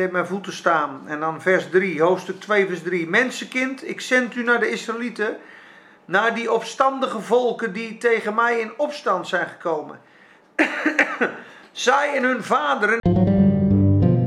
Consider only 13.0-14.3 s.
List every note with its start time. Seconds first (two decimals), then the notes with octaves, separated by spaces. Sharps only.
13.05 G#2 F3
13.16 F#3
13.27 G3
13.38 F#2 D3
13.70 G2 D3
14.02 B2 F3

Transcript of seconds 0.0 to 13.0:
deed mijn voeten staan. En dan vers 3, hoofdstuk 2, vers 3. Mensenkind, ik zend u naar de Israëlieten. Naar die opstandige volken die tegen mij in opstand zijn gekomen. Zij en hun vaderen